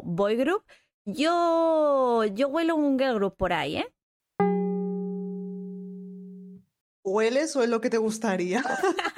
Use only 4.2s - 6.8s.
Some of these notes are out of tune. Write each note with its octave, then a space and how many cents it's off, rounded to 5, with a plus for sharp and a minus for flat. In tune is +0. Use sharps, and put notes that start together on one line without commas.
F#3 +0 G#4 -45